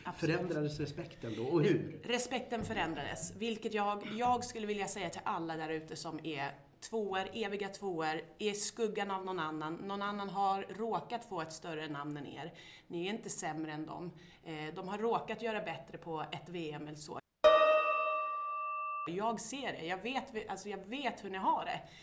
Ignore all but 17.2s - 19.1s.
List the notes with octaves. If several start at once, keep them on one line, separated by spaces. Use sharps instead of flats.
D#5 D6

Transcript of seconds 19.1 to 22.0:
Jag ser det. Jag vet, alltså jag vet hur ni har det.